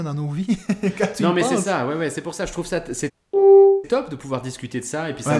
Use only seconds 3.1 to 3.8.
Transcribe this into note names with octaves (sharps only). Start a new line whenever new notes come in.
G4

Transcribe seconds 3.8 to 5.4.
top de pouvoir discuter de ça, et puis ça Ouais.